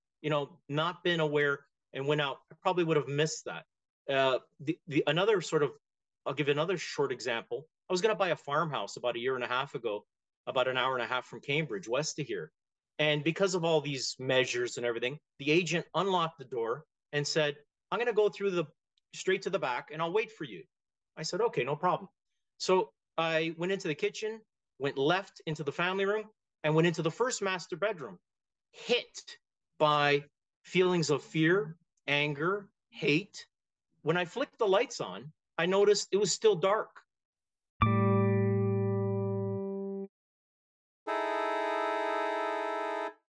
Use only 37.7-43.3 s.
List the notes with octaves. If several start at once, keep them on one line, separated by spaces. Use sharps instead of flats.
A2 G3 D6
D#4 E4 G#4 A4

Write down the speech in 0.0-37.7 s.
you know, not been aware and went out, I probably would have missed that. Uh, the, the another sort of, I'll give another short example. I was going to buy a farmhouse about a year and a half ago, about an hour and a half from Cambridge, west of here. And because of all these measures and everything, the agent unlocked the door and said, I'm going to go through the straight to the back and I'll wait for you. I said, okay, no problem. So I went into the kitchen, went left into the family room, and went into the first master bedroom, hit by feelings of fear, anger, hate. When I flicked the lights on, I noticed it was still dark